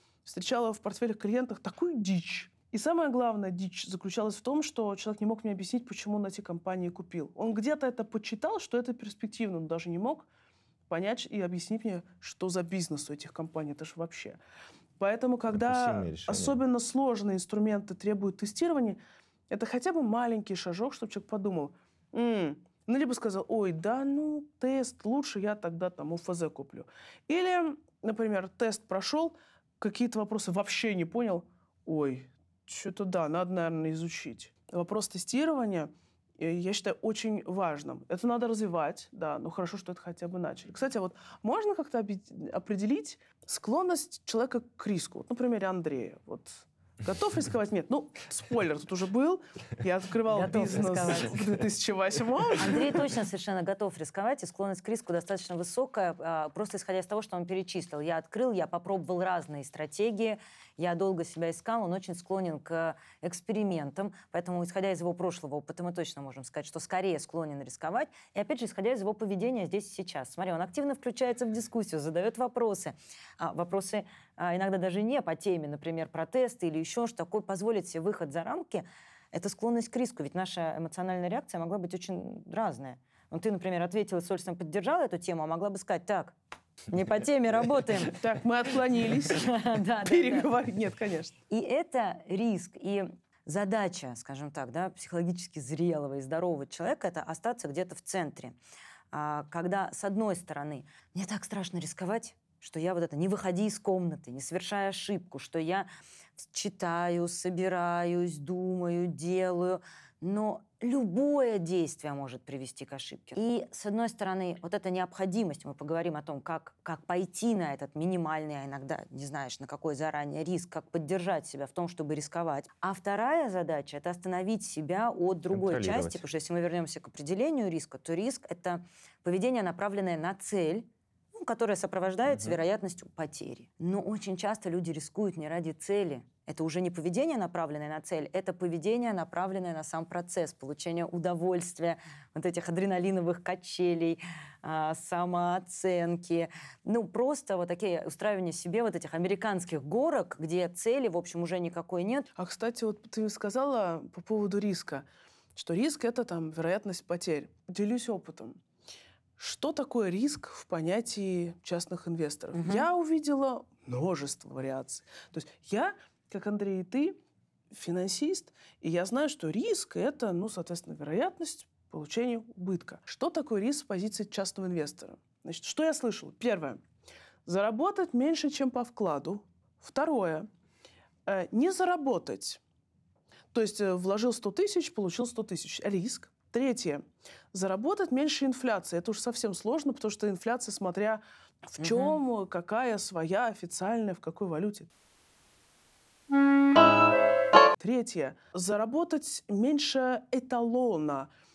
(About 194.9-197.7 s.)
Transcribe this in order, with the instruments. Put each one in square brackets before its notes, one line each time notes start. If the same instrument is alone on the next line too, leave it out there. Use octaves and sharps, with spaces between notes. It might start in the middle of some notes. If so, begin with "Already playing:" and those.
[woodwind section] C#4
[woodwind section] A2 D#4 E6 [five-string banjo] G#3 E4
[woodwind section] C5 C#5 E5
[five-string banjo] F4 A4 C#5 [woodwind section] D5